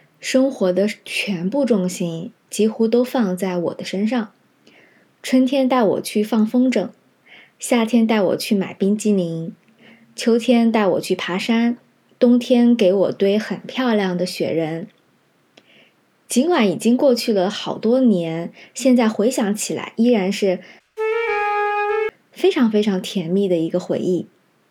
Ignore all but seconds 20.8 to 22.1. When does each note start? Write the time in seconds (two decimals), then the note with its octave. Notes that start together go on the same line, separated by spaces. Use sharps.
20.98 A4
21.12 A#4
21.27 G#4
21.89 A4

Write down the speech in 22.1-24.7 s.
非常非常甜蜜的一个回忆。